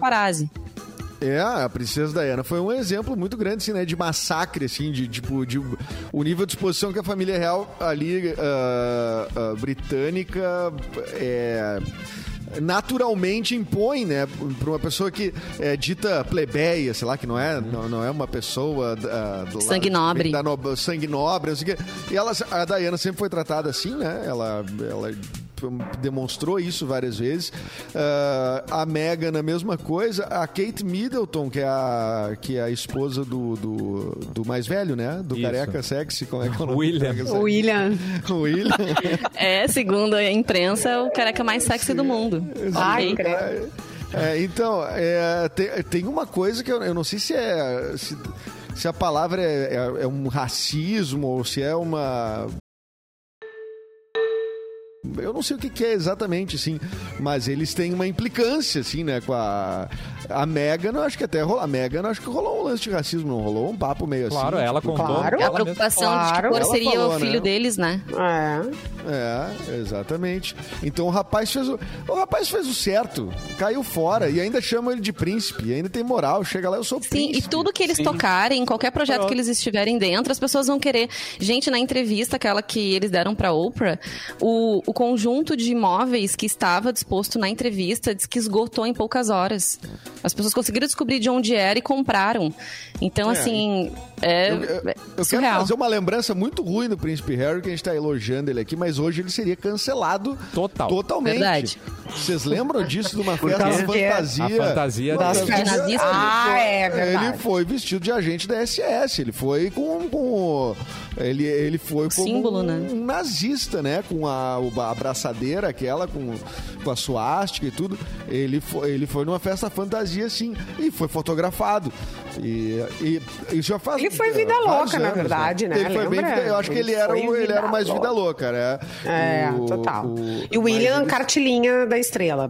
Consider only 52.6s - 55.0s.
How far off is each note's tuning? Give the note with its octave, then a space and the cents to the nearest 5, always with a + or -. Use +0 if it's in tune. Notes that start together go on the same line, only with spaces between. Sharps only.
A4 +0
A4 +25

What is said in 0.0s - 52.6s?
paparazzi. É, a Princesa Diana foi um exemplo muito grande, assim, né? De massacre, assim, de tipo, de o nível de exposição que a família real ali, ah, ah, britânica, é, naturalmente impõe, né, para uma pessoa que é dita plebeia, sei lá, que não é, não, não é uma pessoa ah, do Sangue lado- nobre. da no- sangue nobre. E ela, a Diana sempre foi tratada assim, né? Ela, ela demonstrou isso várias vezes. Ah, a Megan, a mesma coisa. A Kate Middleton, que é a, que é a esposa do, do, do mais velho, né? Do Isso. careca sexy, como é que é o nome? William. William. William. É, segundo a imprensa, o careca mais sexy do mundo. Ai, credo. É, então, é, tem, tem uma coisa que eu, eu não sei se é. Se, se a palavra é, é- é um racismo ou se é uma.